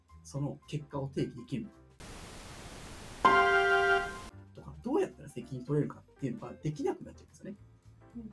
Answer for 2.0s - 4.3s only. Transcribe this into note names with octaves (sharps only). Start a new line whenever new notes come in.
G4 F5 C6